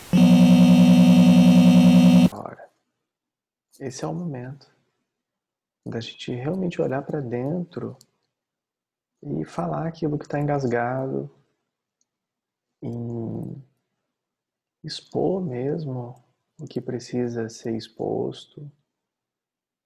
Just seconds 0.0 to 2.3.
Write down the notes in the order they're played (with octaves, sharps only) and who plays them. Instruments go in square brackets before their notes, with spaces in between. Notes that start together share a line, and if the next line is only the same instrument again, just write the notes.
[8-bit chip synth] F3 F#3 B3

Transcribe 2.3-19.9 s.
hora. Esse é o momento da gente realmente olhar para dentro e falar aquilo que está engasgado, e expor mesmo o que precisa ser exposto